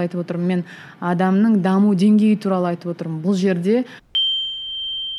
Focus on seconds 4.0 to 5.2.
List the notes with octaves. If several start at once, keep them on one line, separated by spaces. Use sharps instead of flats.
G7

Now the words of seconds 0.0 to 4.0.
айтып отырмын. Мен адамның даму деңгейі туралы айтып отырмын. Бұл жерде